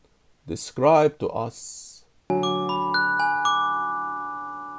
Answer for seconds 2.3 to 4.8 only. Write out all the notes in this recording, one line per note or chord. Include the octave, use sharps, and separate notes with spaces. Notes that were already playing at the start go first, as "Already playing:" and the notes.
Already playing: D3 F#3 G#5
D6
B5
F#6
G#5
D6